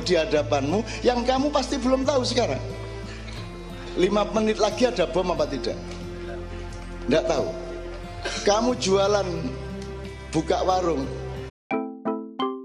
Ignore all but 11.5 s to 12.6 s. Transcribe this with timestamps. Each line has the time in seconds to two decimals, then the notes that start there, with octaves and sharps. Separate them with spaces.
11.71 A3 C4 E4 A4 G5
12.05 A3 C4 E4 A4
12.39 C4 G4 C6